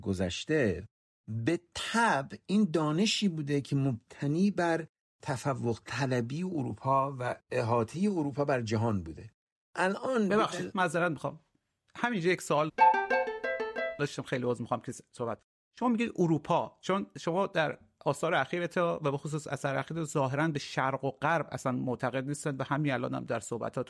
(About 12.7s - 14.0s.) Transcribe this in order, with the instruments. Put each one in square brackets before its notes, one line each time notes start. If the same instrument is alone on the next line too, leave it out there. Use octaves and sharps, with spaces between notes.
[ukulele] C5 F#5 A5
G4
C5 F#5 A5
A4
C5 E5
A4
C5 E5